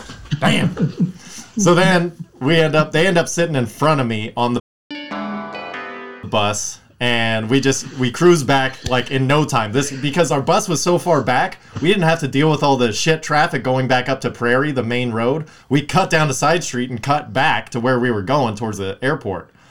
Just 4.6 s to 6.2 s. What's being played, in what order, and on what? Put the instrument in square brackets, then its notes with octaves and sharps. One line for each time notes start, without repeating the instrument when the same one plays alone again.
[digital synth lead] D4 [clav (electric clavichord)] C#5 D5
[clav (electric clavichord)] E2 D3 E3 [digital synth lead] G#3
[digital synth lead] G4
[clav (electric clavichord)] A1 F2 B4
B3 C4